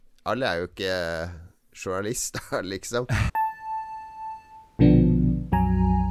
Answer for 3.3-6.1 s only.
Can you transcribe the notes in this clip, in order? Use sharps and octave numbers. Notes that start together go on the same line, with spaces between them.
A5
A#1 B2 D3 F3 B3 D4
A#1 F2 F#3 G#5 A#5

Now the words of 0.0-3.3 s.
Alle er jo ikke journalister, liksom.